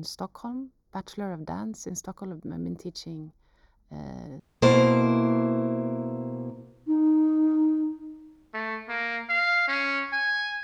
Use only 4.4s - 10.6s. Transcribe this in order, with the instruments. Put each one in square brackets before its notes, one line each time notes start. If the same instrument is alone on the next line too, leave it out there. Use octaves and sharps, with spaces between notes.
[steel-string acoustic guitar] B2 A#3 E4 C5
[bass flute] D#4
[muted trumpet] A3
A#3
F5
C#4
G#5